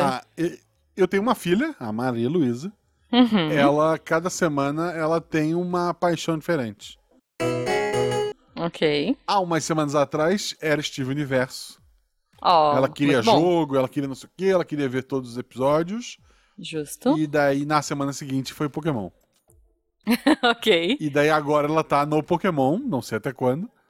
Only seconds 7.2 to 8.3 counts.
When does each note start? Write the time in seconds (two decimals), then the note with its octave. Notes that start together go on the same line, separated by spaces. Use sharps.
7.40 B2 E4
7.66 G#3 C#4 F#4
7.93 B2 G#4
8.11 G#4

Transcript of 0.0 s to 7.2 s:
a- e- eu tenho uma filha, a Maria Luísa. Uhum, Ela, cada semana, ela tem uma paixão diferente.